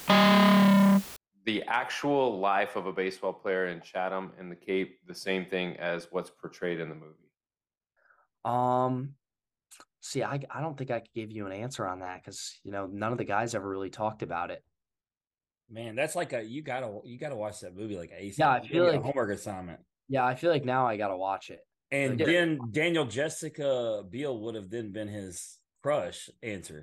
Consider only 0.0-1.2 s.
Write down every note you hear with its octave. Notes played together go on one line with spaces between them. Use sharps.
G3 D#5